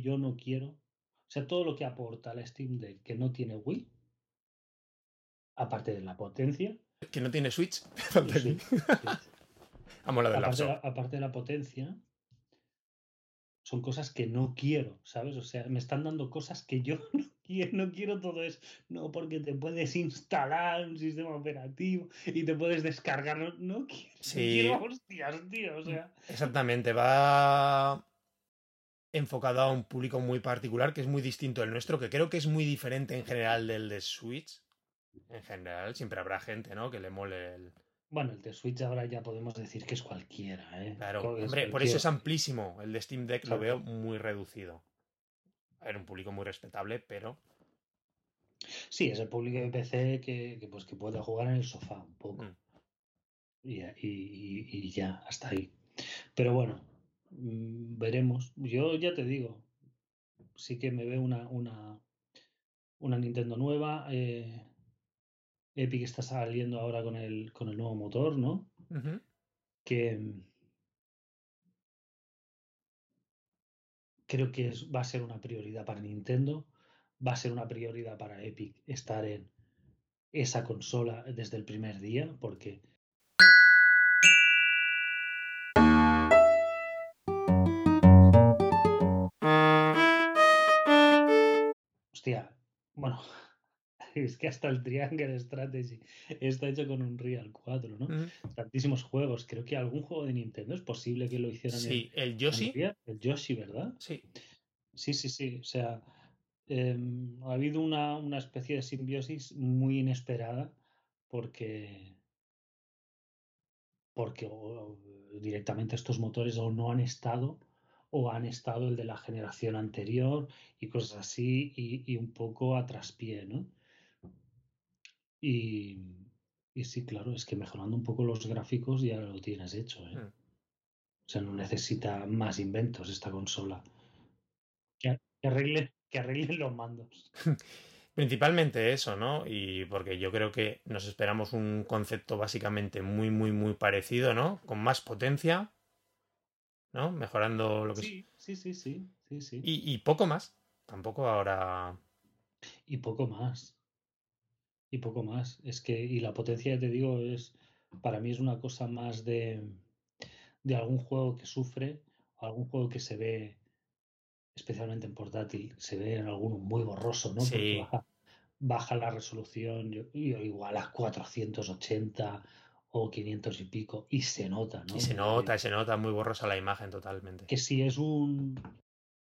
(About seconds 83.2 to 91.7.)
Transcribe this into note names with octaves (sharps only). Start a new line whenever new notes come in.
F#6 G#6 B6
D7 E7 F7
D#2
E5
G4
F#2
E4
D#4
F#2
A#2
G4
A5
G#4
F#2
D#3
E4
D#5
D4
A4